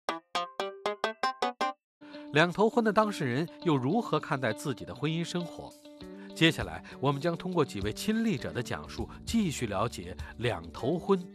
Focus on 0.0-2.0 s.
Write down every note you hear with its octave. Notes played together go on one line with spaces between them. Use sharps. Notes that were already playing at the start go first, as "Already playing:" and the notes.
E3
F3
G3
G#3
A3
C4
B3 C#4
C4 D4